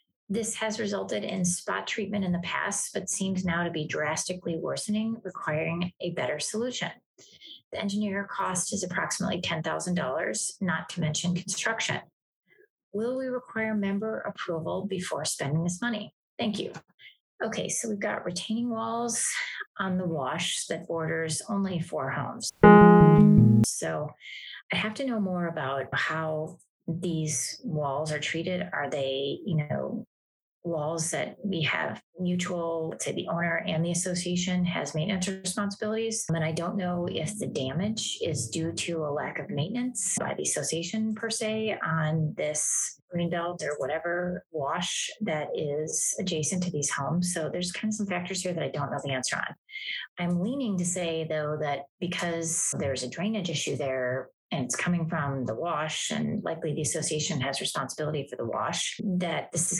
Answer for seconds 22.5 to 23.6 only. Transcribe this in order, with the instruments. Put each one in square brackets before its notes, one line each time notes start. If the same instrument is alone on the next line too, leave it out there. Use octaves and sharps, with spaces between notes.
[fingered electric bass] F3 [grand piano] G#3
[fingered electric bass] F3
D#3
G#3
A#2